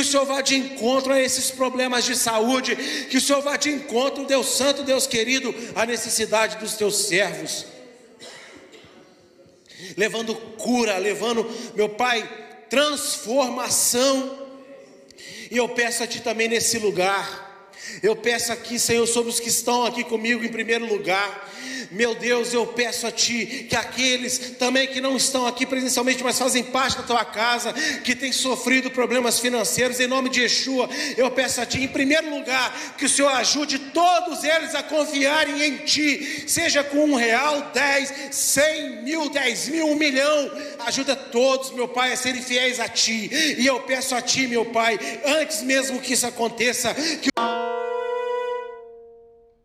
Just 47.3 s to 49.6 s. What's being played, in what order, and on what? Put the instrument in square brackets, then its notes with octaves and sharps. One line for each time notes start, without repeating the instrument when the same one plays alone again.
[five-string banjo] A#3 [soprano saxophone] B4